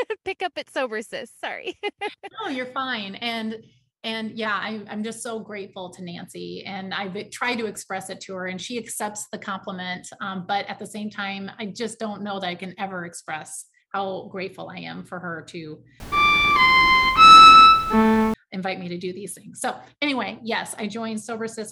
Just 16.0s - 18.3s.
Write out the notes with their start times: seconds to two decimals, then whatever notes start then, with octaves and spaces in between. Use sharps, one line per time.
16.15 D6
16.58 C6
17.18 E6
17.92 A3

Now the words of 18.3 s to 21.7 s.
invite me to do these things. So anyway, yes, I joined Sober Sis.